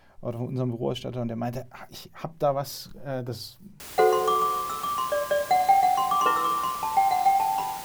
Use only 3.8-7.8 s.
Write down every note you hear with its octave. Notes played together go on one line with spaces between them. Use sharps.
F#4 A4 C5 F#5
C6
D6
D6
E6
D6
C6
D5
D5
F#5
G5
F#5
C6
D6
C6
E4 B4 D6
E6
D6
C6
A5
G5
F#5
G5
A5
B5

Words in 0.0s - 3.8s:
oder von unserem Büroausstatter und der meinte, ah, ich habe da was, äh, das